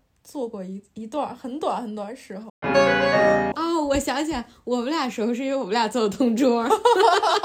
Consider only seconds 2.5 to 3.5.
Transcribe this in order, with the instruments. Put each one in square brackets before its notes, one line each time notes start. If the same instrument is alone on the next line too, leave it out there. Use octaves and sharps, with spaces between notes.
[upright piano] E2 C#3 G3
[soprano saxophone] C#5
B4
C#5
[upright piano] E2 C#3 G3 [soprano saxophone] D#5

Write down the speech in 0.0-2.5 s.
做过一一段很短很短时候。